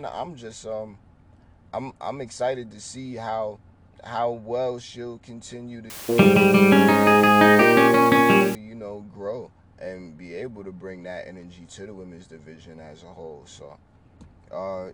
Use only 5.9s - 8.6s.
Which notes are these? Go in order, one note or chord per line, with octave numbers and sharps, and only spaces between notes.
A#2
G#2 G3
G3
G3
C#4
D#4
G#4
G#4
D#4
A#2 G4
C#4
C#4
C#4
G3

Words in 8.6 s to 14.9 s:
you know, grow and be able to bring that energy to the women's division as a whole. So, uh,